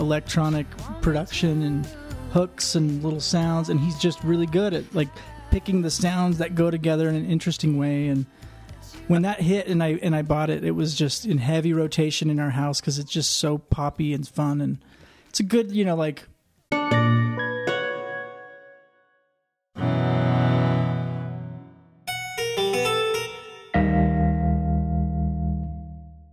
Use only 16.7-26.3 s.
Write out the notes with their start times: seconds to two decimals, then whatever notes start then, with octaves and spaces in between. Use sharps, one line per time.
16.72 D4 C#7
16.91 A#2 D5 A#6
17.37 B4 G#6
17.67 C#5 F#5
19.77 F#2 B2 E3
22.08 F#5
22.38 A#4
22.57 G3
22.73 B3
22.85 A4
23.14 A#4
23.74 D2 D#3 G3 F5 A#6 B6